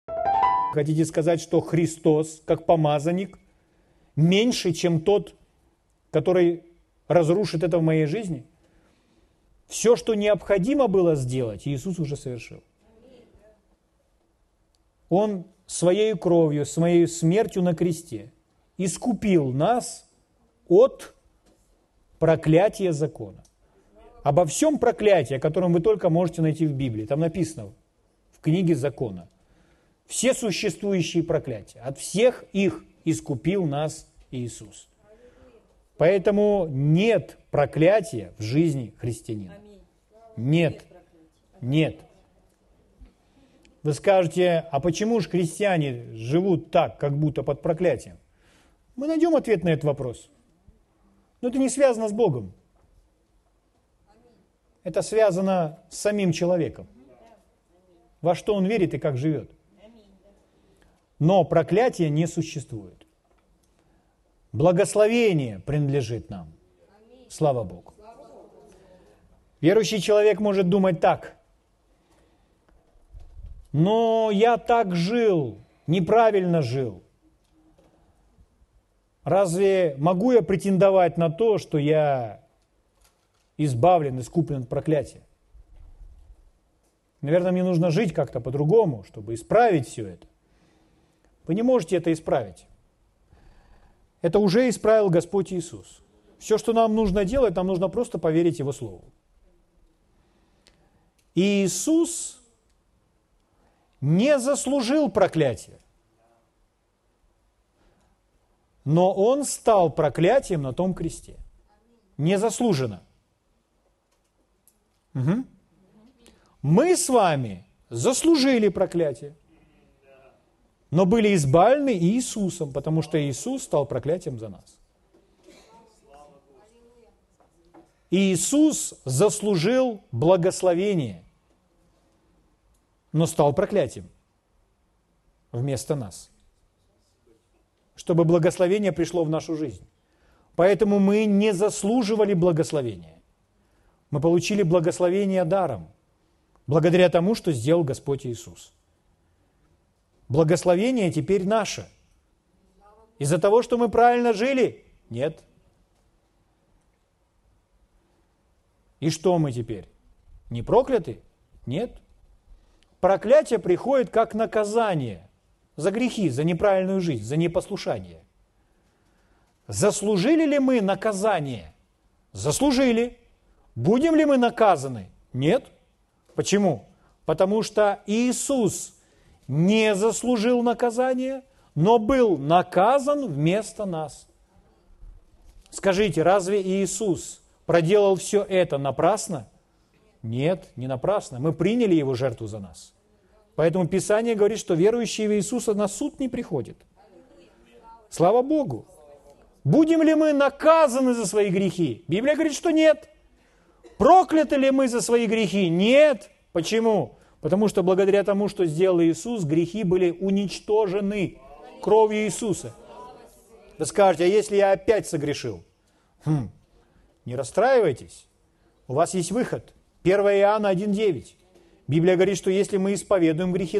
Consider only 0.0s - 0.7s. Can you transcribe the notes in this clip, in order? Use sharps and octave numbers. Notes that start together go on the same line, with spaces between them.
E5
F5
G5
A5
B5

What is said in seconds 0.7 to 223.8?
хотите сказать, что Христос, как помазанник, меньше, чем тот, который разрушит это в моей жизни? Все, что необходимо было сделать, Иисус уже совершил. Он своей кровью, своей смертью на кресте искупил нас от проклятия закона. Обо всем проклятии, о котором вы только можете найти в Библии, там написано в книге закона. Все существующие проклятия, от всех их искупил нас Иисус. Поэтому нет проклятия в жизни христианина. Нет. Нет. Вы скажете, а почему же христиане живут так, как будто под проклятием? Мы найдем ответ на этот вопрос. Но это не связано с Богом. Это связано с самим человеком. Во что он верит и как живет. Но проклятия не существует. Благословение принадлежит нам. Слава Богу. Верующий человек может думать так. Но я так жил, неправильно жил. Разве могу я претендовать на то, что я избавлен, искуплен от проклятия? Наверное, мне нужно жить как-то по-другому, чтобы исправить все это. Вы не можете это исправить. Это уже исправил Господь Иисус. Все, что нам нужно делать, нам нужно просто поверить Его Слову. И Иисус не заслужил проклятия. Но Он стал проклятием на том кресте. Незаслуженно. Угу. Мы с вами заслужили проклятие но были избавлены Иисусом, потому что Иисус стал проклятием за нас. Иисус заслужил благословение, но стал проклятием вместо нас, чтобы благословение пришло в нашу жизнь. Поэтому мы не заслуживали благословения. Мы получили благословение даром, благодаря тому, что сделал Господь Иисус. Благословение теперь наше. Из-за того, что мы правильно жили? Нет. И что мы теперь? Не прокляты? Нет. Проклятие приходит как наказание за грехи, за неправильную жизнь, за непослушание. Заслужили ли мы наказание? Заслужили. Будем ли мы наказаны? Нет. Почему? Потому что Иисус не заслужил наказания, но был наказан вместо нас. Скажите, разве Иисус проделал все это напрасно? Нет, не напрасно. Мы приняли Его жертву за нас. Поэтому Писание говорит, что верующие в Иисуса на суд не приходят. Слава Богу. Будем ли мы наказаны за свои грехи? Библия говорит, что нет. Прокляты ли мы за свои грехи? Нет. Почему? Потому что благодаря тому, что сделал Иисус, грехи были уничтожены кровью Иисуса. Вы скажете, а если я опять согрешил? Хм, не расстраивайтесь. У вас есть выход. 1 Иоанна 1,9. Библия говорит, что если мы исповедуем грехи